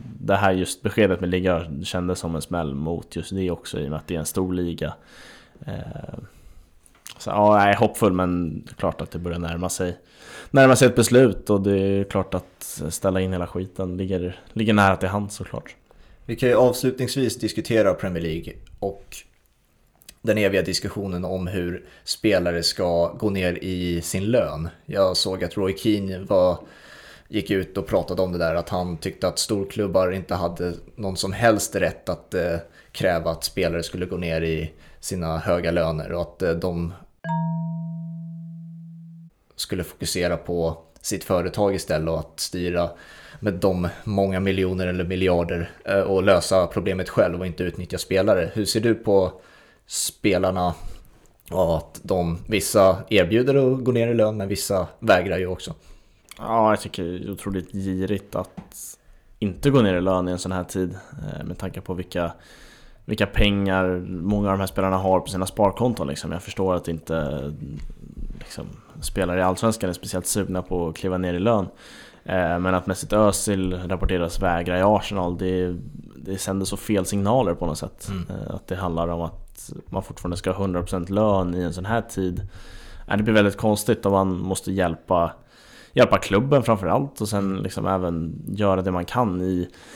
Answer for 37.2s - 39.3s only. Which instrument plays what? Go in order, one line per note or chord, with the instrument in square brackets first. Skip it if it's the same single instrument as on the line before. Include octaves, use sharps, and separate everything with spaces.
[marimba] E3 A#5